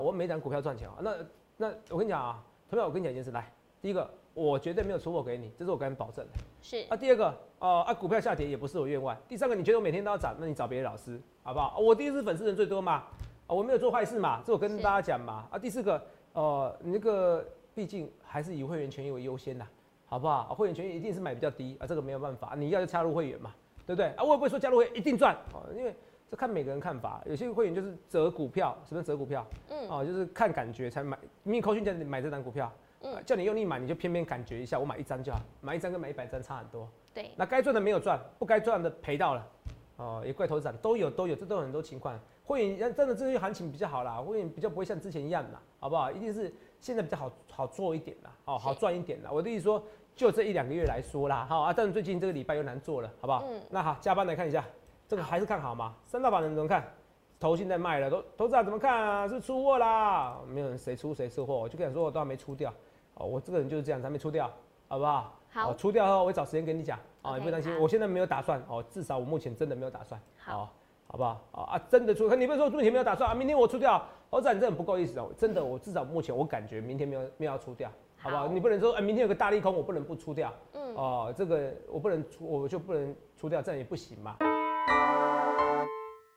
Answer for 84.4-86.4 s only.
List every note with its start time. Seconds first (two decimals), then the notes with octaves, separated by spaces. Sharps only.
84.41 D#4 A4 B5
84.88 D3 C4 D4 D6 A#6 B6
85.58 A4 C6